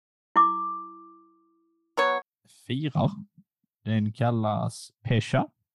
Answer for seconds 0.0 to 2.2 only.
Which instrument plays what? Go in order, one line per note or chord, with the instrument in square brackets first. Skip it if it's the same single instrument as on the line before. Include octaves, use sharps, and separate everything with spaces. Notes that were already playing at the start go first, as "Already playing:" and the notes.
[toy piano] E4 D6
[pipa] F#3 B3 C#5